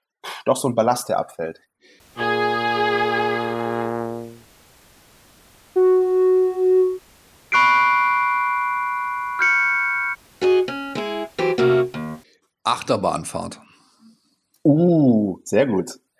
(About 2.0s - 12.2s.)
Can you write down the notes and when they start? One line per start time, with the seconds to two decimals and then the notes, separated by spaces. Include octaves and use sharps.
2.19 A#2 G#4
5.76 F#4
7.52 B5 C#6 F#6 C7 D7
9.39 F6 G6 C#7
10.41 F#4 G#4 D#5
10.68 C#4
10.95 G#3 E4 G#4
11.38 E3 F#3 G4 C5
11.58 C3 A3 A#3 C#4 F#4
11.94 D#2